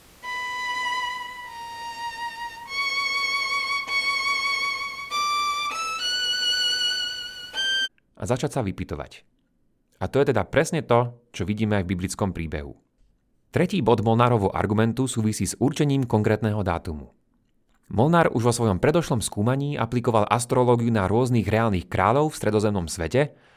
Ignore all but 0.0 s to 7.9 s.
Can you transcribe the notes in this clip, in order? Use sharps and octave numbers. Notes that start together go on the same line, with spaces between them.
B5
A#5
C#6
C#6
D6
E6
F#6
G6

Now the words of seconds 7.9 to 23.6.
a začať sa vypitovať. A to je teda presne to, čo vidíme aj v biblickom príbehu. Tretí bod Molnárovho argumentu súvisí s určením konkrétneho dátumu. Molnár už vo svojom predošlom skúmaní aplikoval astrológiu na rôznych reálnych kráľov v stredozemnom svete,